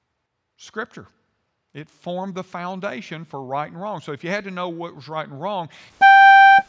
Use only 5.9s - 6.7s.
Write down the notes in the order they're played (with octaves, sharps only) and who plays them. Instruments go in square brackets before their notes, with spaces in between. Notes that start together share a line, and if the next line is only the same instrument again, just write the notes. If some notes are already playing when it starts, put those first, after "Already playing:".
[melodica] G5